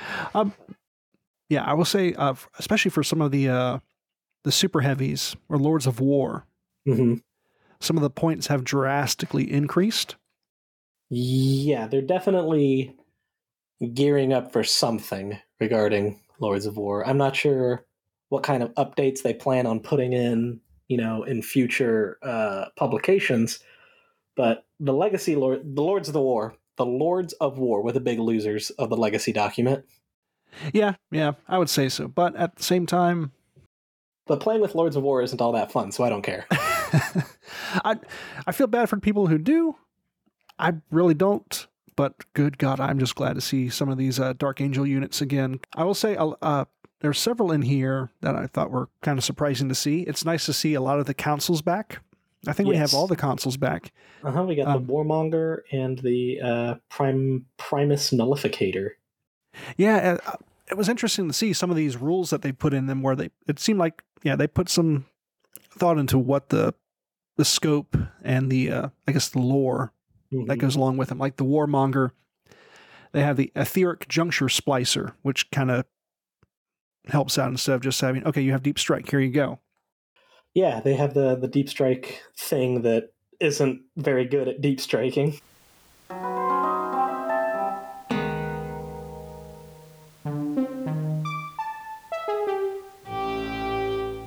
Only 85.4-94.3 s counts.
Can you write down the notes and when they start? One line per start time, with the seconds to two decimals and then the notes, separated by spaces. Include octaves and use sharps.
86.10 F#3
86.23 B4
86.37 C5
86.49 C#4
86.63 D#4
86.92 C4
87.08 E5
87.29 A5
87.54 G3
88.11 C#2 D#3 G#3 B3
90.25 D3
90.57 C4
90.86 D#3
91.25 D6
91.59 A5
92.12 E5
92.28 G#4
92.47 G4
93.05 A1 G4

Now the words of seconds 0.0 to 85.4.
Um, yeah, I will say, uh, especially for some of the uh, the super heavies or Lords of War, hmm some of the points have drastically increased. Yeah, they're definitely gearing up for something regarding Lords of War. I'm not sure what kind of updates they plan on putting in, you know, in future uh, publications. But the Legacy Lord, the Lords of the War, the Lords of War were the big losers of the Legacy document. Yeah, yeah, I would say so. But at the same time, But playing with Lords of War isn't all that fun, so I don't care. I I feel bad for people who do. I really don't. But good God, I'm just glad to see some of these uh, Dark Angel units again. I will say uh, uh, there's several in here that I thought were kind of surprising to see. It's nice to see a lot of the consuls back. I think we have all the consuls back. Uh huh. We got Um, the Warmonger and the uh, Prime Primus Nullificator. Yeah, uh, it was interesting to see some of these rules that they put in them where they it seemed like yeah they put some thought into what the the scope and the uh, I guess the lore that goes along with them. Like the Warmonger, they have the etheric juncture splicer, which kind of helps out instead of just having okay, you have deep strike, here you go. Yeah, they have the the deep strike thing that isn't very good at deep striking.